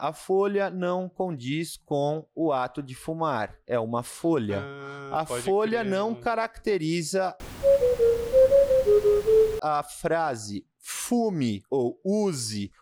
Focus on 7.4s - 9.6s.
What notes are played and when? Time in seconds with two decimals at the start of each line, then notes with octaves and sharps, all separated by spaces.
7.63 C#5
7.81 B4
7.99 A#4
8.33 C5
8.50 C#5
8.68 C5
8.86 G#4
9.03 G#4
9.26 A4